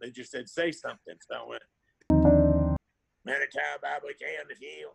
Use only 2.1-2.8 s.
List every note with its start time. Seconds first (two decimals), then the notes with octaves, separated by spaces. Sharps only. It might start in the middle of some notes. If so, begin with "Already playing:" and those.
Already playing: D#2 D3 F3 C4 D#4
2.25 D4